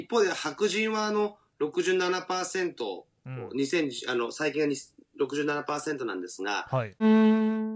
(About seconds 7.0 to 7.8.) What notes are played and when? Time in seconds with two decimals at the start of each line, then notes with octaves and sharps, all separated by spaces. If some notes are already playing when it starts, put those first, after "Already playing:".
Already playing: A3